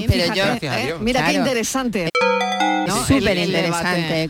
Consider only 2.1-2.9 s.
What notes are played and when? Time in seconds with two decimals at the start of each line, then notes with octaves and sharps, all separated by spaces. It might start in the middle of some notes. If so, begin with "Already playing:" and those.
2.15 B4
2.21 G3 C5
2.41 F#5
2.52 F#5
2.60 D#4 G5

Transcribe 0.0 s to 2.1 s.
mí, pero fíjate, yo Dios. Mira qué interesante,